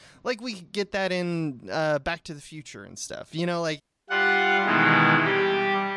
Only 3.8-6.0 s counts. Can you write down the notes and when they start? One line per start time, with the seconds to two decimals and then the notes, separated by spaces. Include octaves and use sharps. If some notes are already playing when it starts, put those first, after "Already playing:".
4.10 G3 F4 F#5
4.66 B2 D#3 E3 G#3
5.25 G3 G4